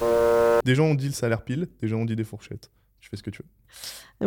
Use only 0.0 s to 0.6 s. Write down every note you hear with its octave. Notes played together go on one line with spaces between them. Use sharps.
A#2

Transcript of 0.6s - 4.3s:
Des gens ont dit le salaire pile. Des gens ont dit des fourchettes. Tu fais ce que tu veux.